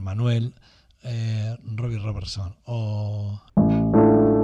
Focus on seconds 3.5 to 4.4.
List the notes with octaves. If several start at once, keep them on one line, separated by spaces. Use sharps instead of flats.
A1
A2 A3 D4 F4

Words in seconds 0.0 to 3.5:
Manuel, eh, Robbie Robertson o